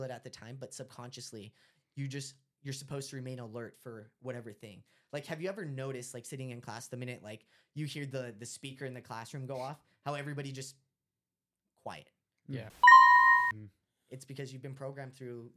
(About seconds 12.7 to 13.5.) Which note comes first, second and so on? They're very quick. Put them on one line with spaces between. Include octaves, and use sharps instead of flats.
B5 A#6 C6